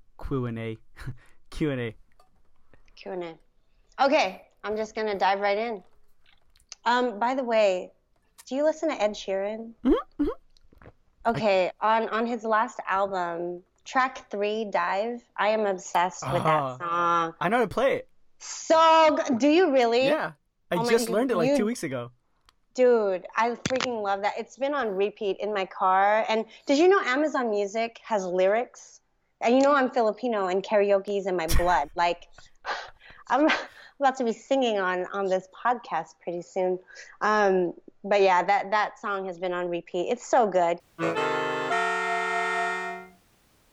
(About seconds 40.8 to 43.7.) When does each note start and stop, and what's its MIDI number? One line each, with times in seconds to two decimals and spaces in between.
40.99 41.09 45
40.99 41.09 49
40.99 41.09 52
41.15 41.67 48
41.15 41.67 51
41.15 41.67 65
41.15 41.67 69
41.70 43.12 54
41.70 43.12 69
41.70 43.12 77